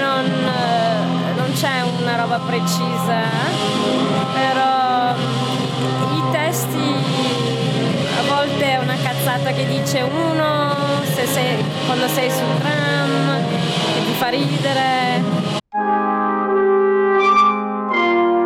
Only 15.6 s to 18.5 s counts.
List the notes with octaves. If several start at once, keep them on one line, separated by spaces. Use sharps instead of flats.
G#3 C4 D#4 G4 G#5
G#3 C4 G4
G#3 C4 G4 D6
G3 A#3 F4 C6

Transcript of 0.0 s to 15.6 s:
non, non c'è una roba precisa, dice uno se sei, quando sei sul tram che ti fa ridere,